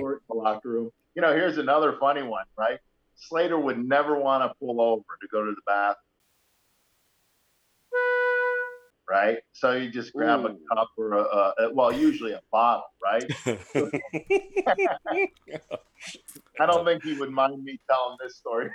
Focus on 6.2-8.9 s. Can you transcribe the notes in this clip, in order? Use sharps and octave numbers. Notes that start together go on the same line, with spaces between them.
B4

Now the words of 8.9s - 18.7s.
right? So you just grab a cup or a, a, a well, usually a bottle, right? I don't think he would mind me telling this story.